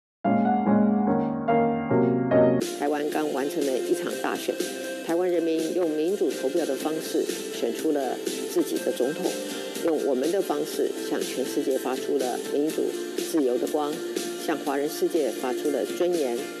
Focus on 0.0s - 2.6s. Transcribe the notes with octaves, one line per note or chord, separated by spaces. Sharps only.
A#2 G#3 C#4 F5
F#5
A#2 G#3 C#4
D#3 A#3 C#4
D#3 A#3 C#4 F5
C3 F#3 A#3 C#4
C3 F#3 A#3 C#4 D#5